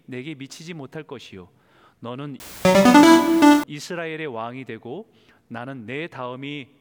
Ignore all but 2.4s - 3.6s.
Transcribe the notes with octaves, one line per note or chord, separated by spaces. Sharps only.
F#3
G3
B3
D4
E4
D4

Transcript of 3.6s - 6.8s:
이스라엘의 왕이 되고 나는 내 다음이